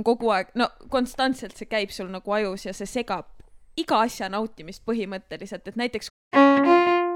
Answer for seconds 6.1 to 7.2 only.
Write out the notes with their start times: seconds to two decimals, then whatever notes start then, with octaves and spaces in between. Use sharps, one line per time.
6.34 C#4
6.67 F4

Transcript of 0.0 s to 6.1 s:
kogu aeg, no konstantselt see käib sul nagu ajus ja see segab iga asja nautimist põhimõtteliselt, et näiteks